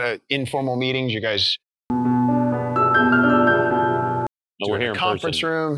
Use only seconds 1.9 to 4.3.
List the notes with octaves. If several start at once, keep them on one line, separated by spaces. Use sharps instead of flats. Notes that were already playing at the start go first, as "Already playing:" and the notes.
Already playing: B2 B3
B2
D4
B3
B2 E6
G6
B2
F6
D4
E6
B3 G6
B2
B2